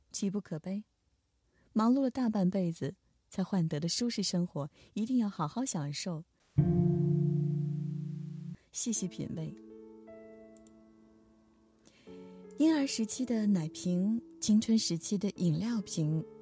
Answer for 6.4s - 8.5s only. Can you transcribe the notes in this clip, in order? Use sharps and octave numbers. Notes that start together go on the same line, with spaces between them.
D3 F3